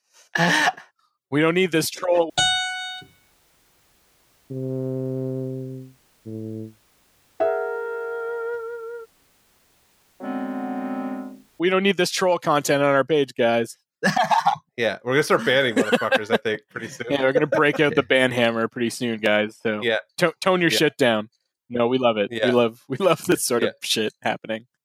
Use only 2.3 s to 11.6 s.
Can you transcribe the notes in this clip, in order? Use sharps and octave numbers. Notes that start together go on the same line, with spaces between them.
F#5
C3
A2
G#4 A#4 E5 F#5
D3 F#3 G#3 B3 C4